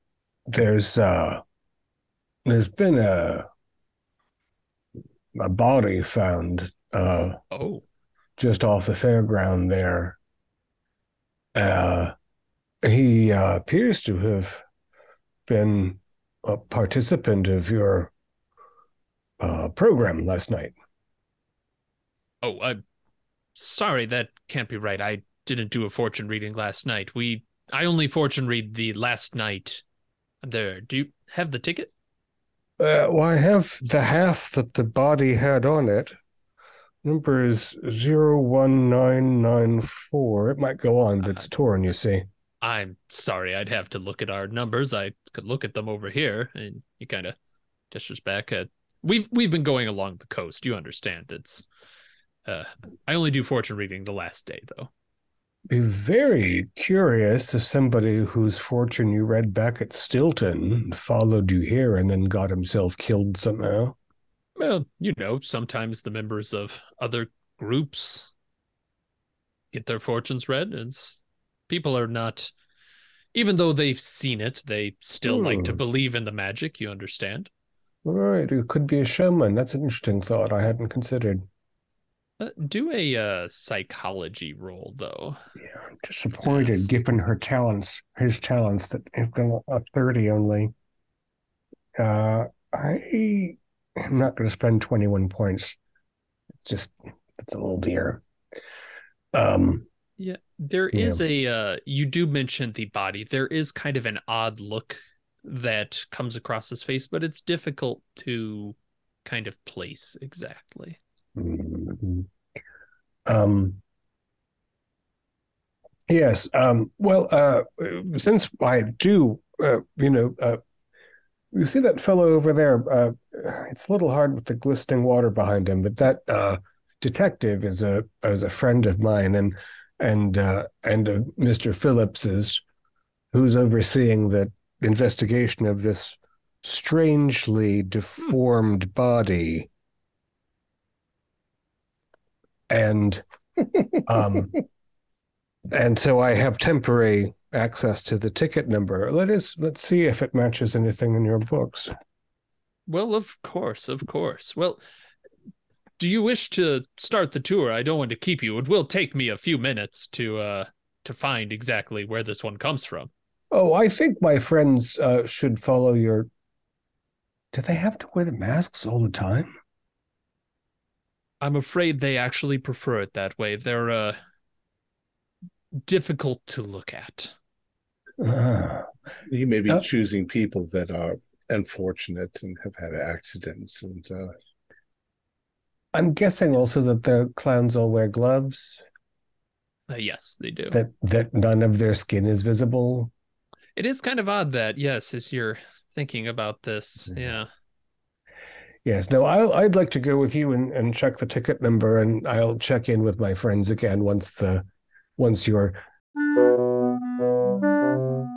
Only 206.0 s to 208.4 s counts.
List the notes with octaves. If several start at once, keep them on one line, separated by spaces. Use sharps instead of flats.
D4
B2
B2
B3
B3
B2
G3
D4
C3
B3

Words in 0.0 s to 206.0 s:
there's uh, there's been a a body found uh, Oh, just off the fairground there. Uh, he uh, appears to have been a participant of your uh, program last night. oh, I'm sorry. That can't be right. I didn't do a fortune reading last night. We I only fortune read the last night. There. Do you have the ticket? Uh, well, I have the half that the body had on it. Number is 01994. It might go on, but it's torn, you see. I'm sorry. I'd have to look at our numbers. I could look at them over here, and you kind of gestures back at. We've we've been going along the coast. You understand? It's. Uh, I only do fortune reading the last day, though. Be very curious if somebody whose fortune you read back at Stilton followed you here and then got himself killed somehow. Well, you know, sometimes the members of other groups get their fortunes read. It's people are not, even though they've seen it, they still like to Hmm. believe in the magic. You understand? Right. it could be a showman. That's an interesting thought I hadn't considered. Uh, do a uh, psychology roll, though. Yeah, I'm disappointed Yes. given her talents, his talents that have gone up 30 only. Uh, I am not going to spend 21 points. It's just, it's a little dear. Um, Yeah, there is a. Uh, you do mention the body. There is kind of an odd look that comes across his face, but it's difficult to kind of place exactly. mm, um, yes. Um, well, uh, since I do, uh, you know, uh, you see that fellow over there, uh, it's a little hard with the glistening water behind him, but that, uh, detective is a, is a friend of mine and, and, uh, and uh, Mr. Phillips's, who's overseeing the investigation of this strangely deformed body. And um and so I have temporary access to the ticket number. Let us let's see if it matches anything in your books. Well, of course, of course. Well, do you wish to start the tour? I don't want to keep you. It will take me a few minutes to uh to find exactly where this one comes from. Oh, I think my friends uh, should follow your. Do they have to wear the masks all the time? I'm afraid they actually prefer it that way. They're uh difficult to look at. Ah. He may be Uh, choosing people that are unfortunate and have had accidents and uh, I'm guessing also that the clowns all wear gloves. Uh, yes, they do. That that none of their skin is visible. It is kind of odd that, yes, as you're thinking about this, Mhm. yeah. Yes. No, I'll, I'd like to go with you and, and check the ticket number, and I'll check in with my friends again once the once your